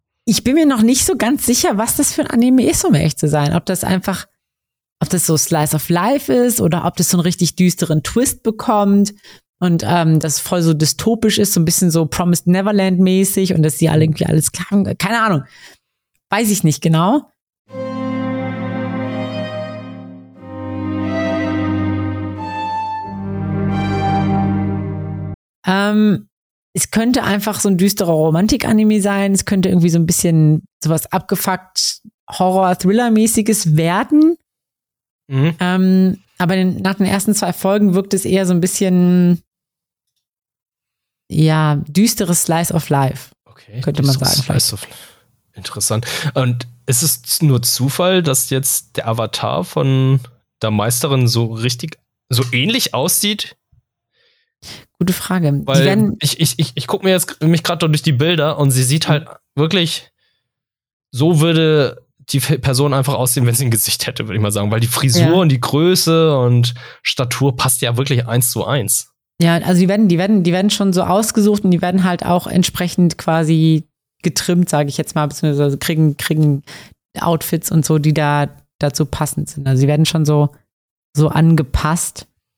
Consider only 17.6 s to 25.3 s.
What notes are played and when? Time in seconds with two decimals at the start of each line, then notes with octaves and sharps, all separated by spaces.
17.71 A2 F#3 C4 C5
19.05 D#5
20.38 G2 F#3 C4 D#4
21.05 E5
22.38 A5
23.05 G1 G2 D#3 G3
23.72 G5